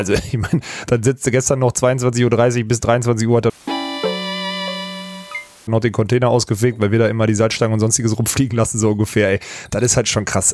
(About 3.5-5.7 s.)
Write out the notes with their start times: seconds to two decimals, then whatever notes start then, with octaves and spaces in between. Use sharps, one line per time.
3.67 C#4 E4 D5 G5 B5
4.03 F#3 A4 C5
4.68 C#5
5.31 D#6 C7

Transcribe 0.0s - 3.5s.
Also, ich meine, dann sitzt er gestern noch 22.30 Uhr bis 23 Uhr hat er